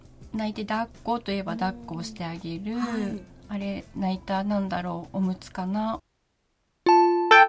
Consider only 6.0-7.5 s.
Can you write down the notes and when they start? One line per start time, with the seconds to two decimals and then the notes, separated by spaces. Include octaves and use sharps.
6.86 F4 A5
7.31 A4 G5